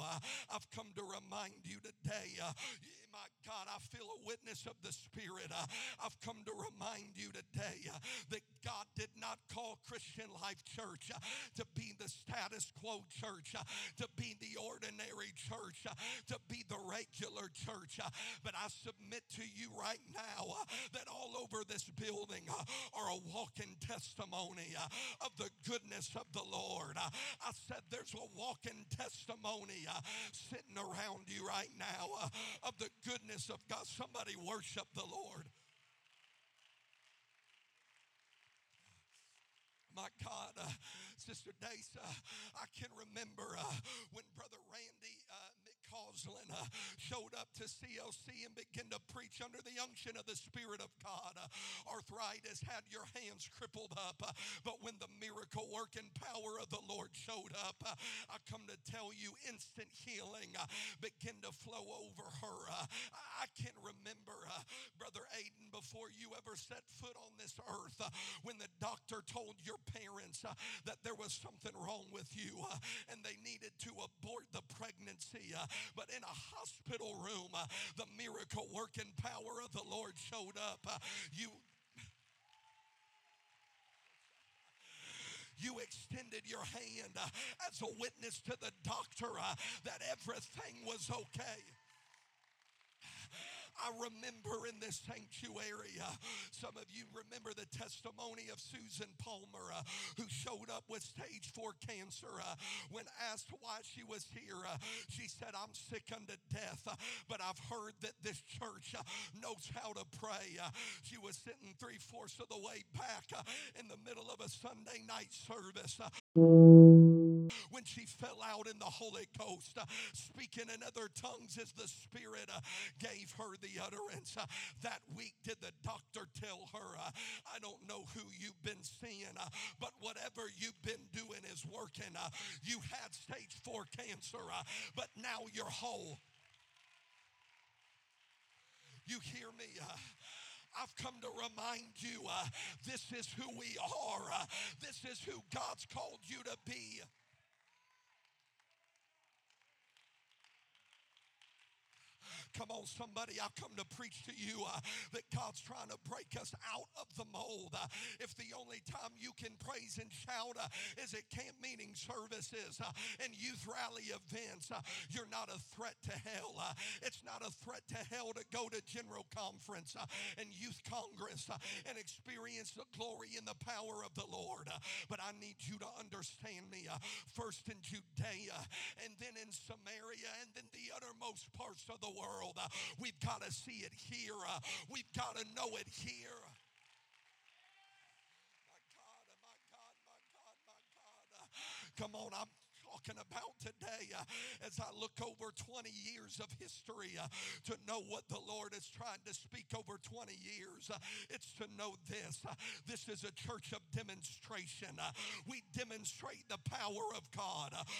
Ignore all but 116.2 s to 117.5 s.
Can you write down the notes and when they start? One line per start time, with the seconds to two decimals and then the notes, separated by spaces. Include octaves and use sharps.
116.37 E3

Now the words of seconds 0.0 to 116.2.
Uh, I've come to remind you today, uh, my God, I feel a witness of the Spirit. Uh, I've come to remind you today uh, that God did not call Christian Life Church uh, to be the status quo church, uh, to be the ordinary church, uh, to be the regular church. Uh, but I submit to you right now uh, that all over this building uh, are a walking testimony of the goodness of the Lord. I said there's a walking testimony sitting around you right now of the goodness of God. Somebody worship the Lord. My God, uh, Sister Dace, uh, I can remember uh, when Brother Randy uh, uh, showed up to CLC and began to preach under the unction of the Spirit of God. Uh, arthritis had your hands crippled up, uh, but when the miracle working power of the Lord showed up, I come to tell you, instant healing began to flow over her. I can remember, Brother Aiden, before you ever set foot on this earth, when the doctor told your parents that there was something wrong with you and they needed to abort the pregnancy. uh, but in a hospital room, uh, the miracle working power of the Lord showed up. Uh, you you extended your hand uh, as a witness to the doctor that everything was okay. I remember in this sanctuary, uh, some of you remember the testimony of Susan Palmer, uh, who showed up with stage four cancer. Uh, when asked why she was here, uh, she said, I'm sick unto death, uh, but I've heard that this church uh, knows how to pray. She was sitting three fourths of the way back in the middle of a Sunday night service